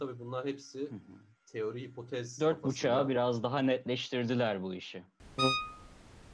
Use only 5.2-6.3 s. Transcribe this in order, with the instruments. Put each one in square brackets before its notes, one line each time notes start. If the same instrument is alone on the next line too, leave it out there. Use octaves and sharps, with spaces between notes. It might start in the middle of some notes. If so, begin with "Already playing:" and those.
[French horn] C3 [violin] D#6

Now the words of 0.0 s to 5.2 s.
Tabii bunlar hepsi teori, hipotez. 4,5'a biraz daha netleştirdiler bu işi.